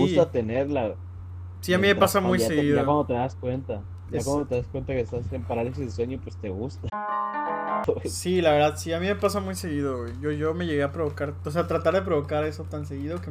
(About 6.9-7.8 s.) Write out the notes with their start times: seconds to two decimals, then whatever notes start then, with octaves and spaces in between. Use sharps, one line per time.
6.92 G#3
7.08 D5 A#5
7.33 D4
7.46 E3 G#3
7.67 D#3 G#3 F5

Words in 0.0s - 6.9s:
gusta tenerla. Sí, a mí me pasa muy ya te- seguido. Ya cuando te das cuenta. Ya Es- cuando te das cuenta que estás en parálisis de sueño, pues te gusta,